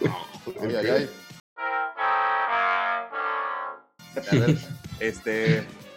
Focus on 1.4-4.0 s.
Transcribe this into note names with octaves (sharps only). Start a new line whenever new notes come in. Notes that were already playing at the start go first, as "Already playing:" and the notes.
C4 E4 A#4
G#3 C4 C#4 D#4 E4 A4
F#2 A#3
G#1 D3 C#4